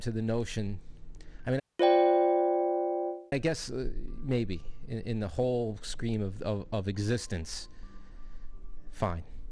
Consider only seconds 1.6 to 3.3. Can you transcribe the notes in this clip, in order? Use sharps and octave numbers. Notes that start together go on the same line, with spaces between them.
F4 C5 D5 G5